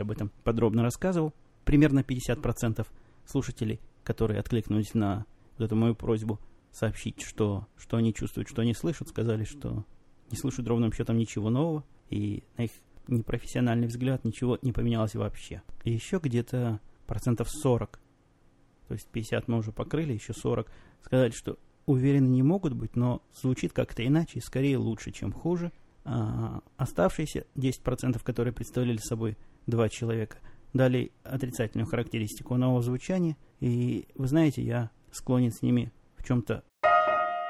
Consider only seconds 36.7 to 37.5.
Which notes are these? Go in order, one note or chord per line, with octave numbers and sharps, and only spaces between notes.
D#5 F5
D#5 F5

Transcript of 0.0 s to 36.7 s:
об этом подробно рассказывал. Примерно 50% слушателей, которые откликнулись на вот эту мою просьбу сообщить, что, что они чувствуют, что они слышат, сказали, что не слышат ровным счетом ничего нового, и на их непрофессиональный взгляд ничего не поменялось вообще. И еще где-то процентов 40, то есть 50 мы уже покрыли, еще 40, сказали, что уверены не могут быть, но звучит как-то иначе и скорее лучше, чем хуже. А оставшиеся 10%, которые представляли собой два человека, дали отрицательную характеристику нового звучания, и вы знаете, я склонен с ними в чем-то